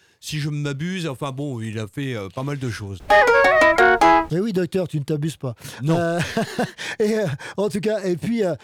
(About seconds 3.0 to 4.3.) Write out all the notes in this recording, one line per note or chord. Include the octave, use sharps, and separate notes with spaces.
G#4 D#5
B4
A#4
C#5
F#4
E5
D#5
E4
A#3 F#4
E4 G#4